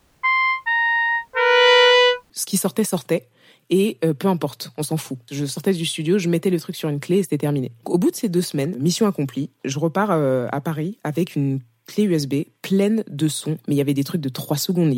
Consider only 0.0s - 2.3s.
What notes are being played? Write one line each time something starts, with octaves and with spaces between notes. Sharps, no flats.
C6
A#5
A#4 B4